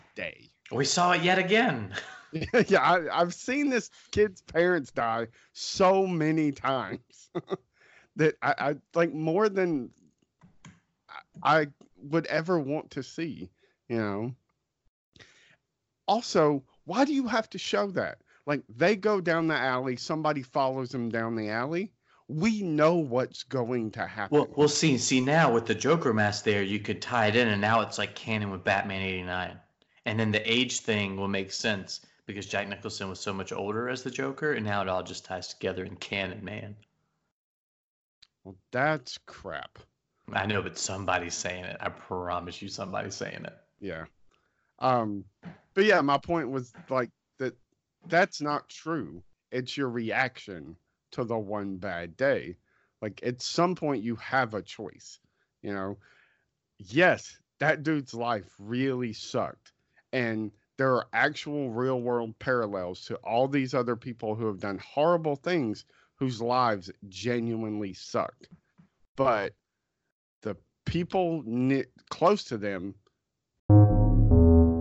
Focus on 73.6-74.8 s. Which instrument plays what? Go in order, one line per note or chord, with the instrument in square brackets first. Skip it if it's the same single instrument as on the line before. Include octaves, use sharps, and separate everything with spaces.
[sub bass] G#2
D1
E2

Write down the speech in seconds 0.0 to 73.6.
day. We saw it yet again. yeah, I, I've seen this kid's parents die so many times that I, I like more than I, would ever want to see. You know. Also, why do you have to show that? Like they go down the alley, somebody follows them down the alley. We know what's going to happen. Well, we'll see. See now with the Joker mask there, you could tie it in, and now it's like canon with Batman '89, and then the age thing will make sense because Jack Nicholson was so much older as the Joker, and now it all just ties together in canon, man. Well, that's crap. I know, but somebody's saying it. I promise you, somebody's saying it. Yeah. Um, but yeah, my point was like that that's not true. It's your reaction to the one bad day. Like at some point you have a choice, you know. Yes, that dude's life really sucked. And there are actual real world parallels to all these other people who have done horrible things whose lives genuinely sucked. But people ni- close to them